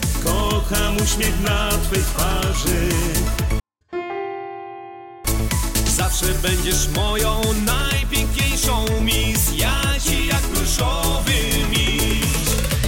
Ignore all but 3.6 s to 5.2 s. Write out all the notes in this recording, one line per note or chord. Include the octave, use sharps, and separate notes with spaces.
F4
G4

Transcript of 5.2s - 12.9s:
Zawsze będziesz moją najpiękniejszą mis Ja ci jak pluszowy miś